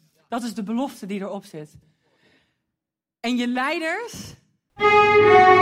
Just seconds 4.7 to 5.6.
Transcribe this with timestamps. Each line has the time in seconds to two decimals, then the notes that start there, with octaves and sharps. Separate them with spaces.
4.80 G#4
5.24 F#4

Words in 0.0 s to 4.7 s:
Dat is de belofte die erop zit. En je leiders,